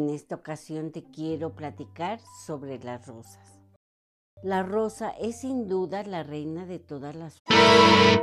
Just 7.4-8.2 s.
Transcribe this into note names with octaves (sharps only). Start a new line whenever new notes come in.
G2 A3 E4 A#4 B5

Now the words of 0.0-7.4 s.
en esta ocasión te quiero platicar sobre las rosas. La rosa es sin duda la reina de todas las